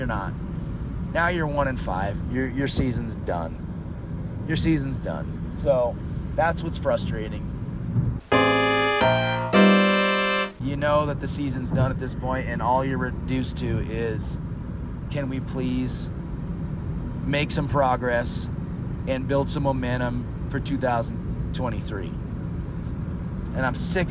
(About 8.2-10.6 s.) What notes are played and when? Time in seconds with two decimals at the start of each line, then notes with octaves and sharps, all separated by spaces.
8.32 A1 C4 G#4 D5 C6
9.01 A#1 F3 G5 A#5
9.53 G3 B3 D#4 F4 C5 D5 E6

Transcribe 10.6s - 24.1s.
You know that the season's done at this point, and all you're reduced to is, can we please make some progress and build some momentum for 2023? and I'm sick